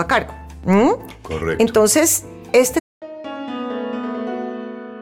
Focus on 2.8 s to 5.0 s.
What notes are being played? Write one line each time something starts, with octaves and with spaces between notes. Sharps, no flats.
D#4
C#4
B3
A3
B3
A3
A3
F#4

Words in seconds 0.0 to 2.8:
a cargo. ¿Mm? Correcto. Entonces, este